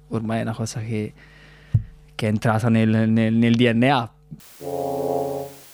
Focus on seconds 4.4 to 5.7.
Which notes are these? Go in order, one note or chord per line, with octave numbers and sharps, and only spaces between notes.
F2 C#3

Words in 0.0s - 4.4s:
ormai è una cosa che, che è entrata nel, nel, nel DNA.